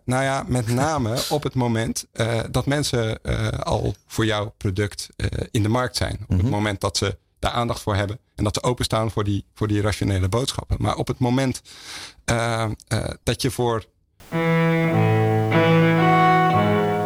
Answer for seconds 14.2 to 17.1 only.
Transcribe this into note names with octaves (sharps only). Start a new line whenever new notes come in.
E3
A2
E3
F#4
G#2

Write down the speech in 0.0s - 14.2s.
nou ja, met name op het moment uh, dat mensen uh, al voor jouw product in de markt zijn. Op Mhm. het moment dat ze daar aandacht voor hebben en dat ze openstaan voor die, voor die rationele boodschappen. Maar op het moment dat je voor